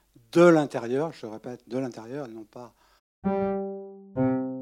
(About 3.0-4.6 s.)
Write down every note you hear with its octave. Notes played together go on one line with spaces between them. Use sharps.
G3
C3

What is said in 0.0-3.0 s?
de l'intérieur, je répète, de l'intérieur, et non pas